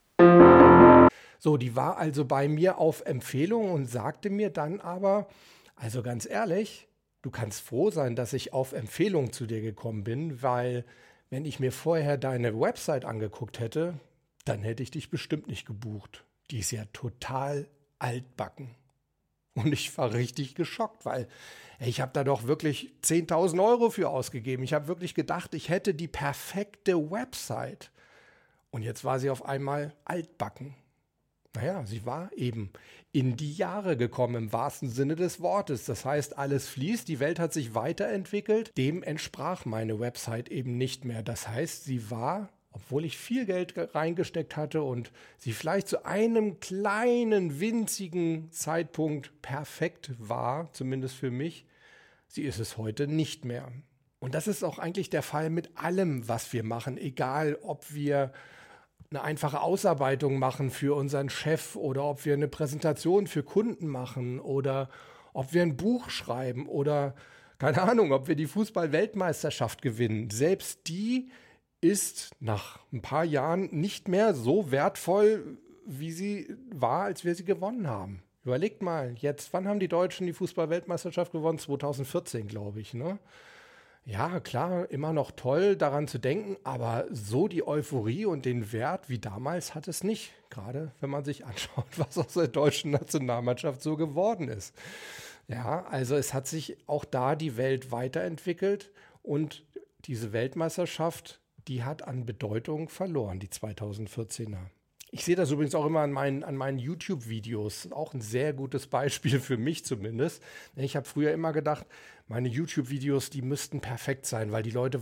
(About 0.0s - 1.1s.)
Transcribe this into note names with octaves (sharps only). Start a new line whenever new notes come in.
F3
F1
F1
F2